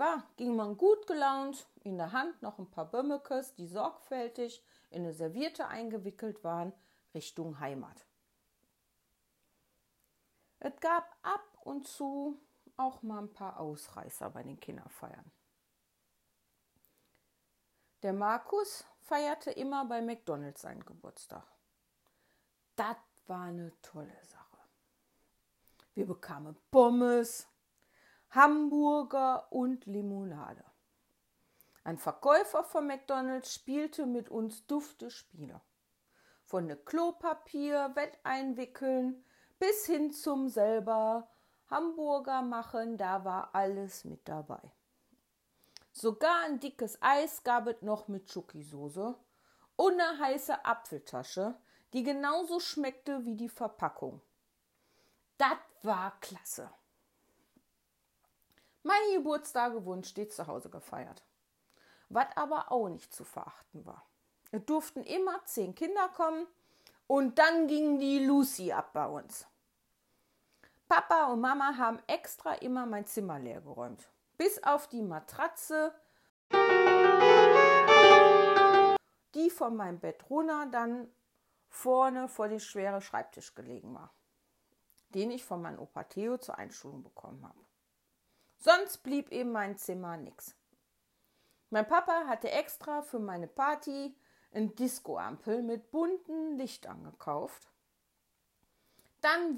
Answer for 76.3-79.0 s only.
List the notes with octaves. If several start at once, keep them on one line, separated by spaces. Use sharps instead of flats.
G4 A#4
F#4
F#4
G4
G#4 B4
A4
G#4
C#5
A4 D5
G#4
G4
G#4
G4
G4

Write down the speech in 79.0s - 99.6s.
die von meinem Bett runter dann vorne vor den schweren Schreibtisch gelegen war den ich von meinem Opa Theo zur Einschulung bekommen habe. Sonst blieb eben mein Zimmer nix. Mein Papa hatte extra für meine Party ein Discoampel mit bunten Lichtern gekauft. Dann